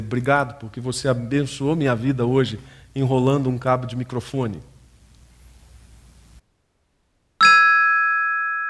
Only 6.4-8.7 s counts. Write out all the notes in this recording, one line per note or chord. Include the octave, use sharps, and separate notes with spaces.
E6 G#6 D#7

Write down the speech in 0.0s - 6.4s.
obrigado porque você abençoou minha vida hoje enrolando um cabo de microfone.